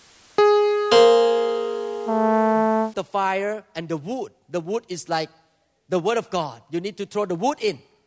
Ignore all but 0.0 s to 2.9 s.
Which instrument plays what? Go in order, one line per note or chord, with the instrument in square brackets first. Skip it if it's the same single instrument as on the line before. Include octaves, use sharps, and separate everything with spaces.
[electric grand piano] G#4
[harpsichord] A#3 C5
[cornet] A3